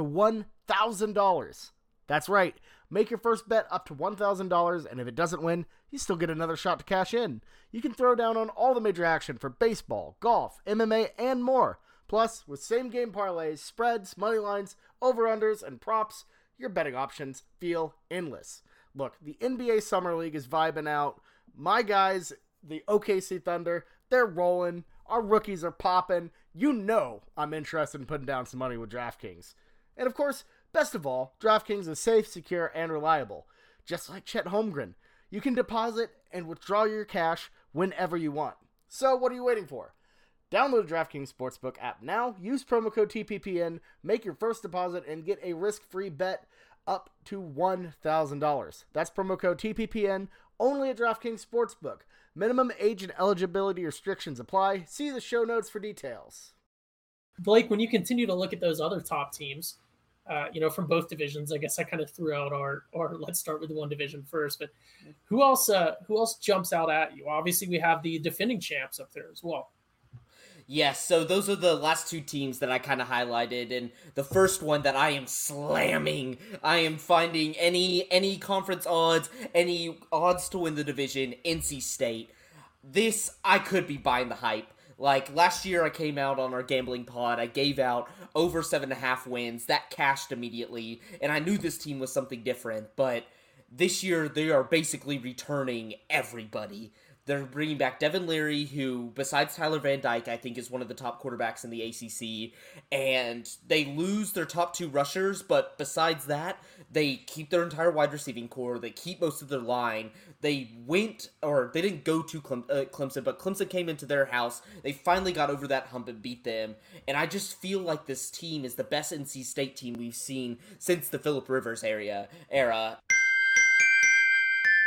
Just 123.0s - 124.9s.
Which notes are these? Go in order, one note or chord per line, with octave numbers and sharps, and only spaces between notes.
G6 C7
C7
D7
C7
A6